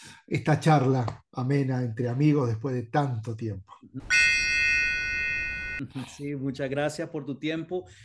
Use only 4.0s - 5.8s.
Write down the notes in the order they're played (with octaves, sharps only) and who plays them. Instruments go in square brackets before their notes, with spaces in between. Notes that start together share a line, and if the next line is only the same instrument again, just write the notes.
[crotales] F#6 A#6 C7 D#7 E7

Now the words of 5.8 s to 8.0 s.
Sí, muchas gracias por tu tiempo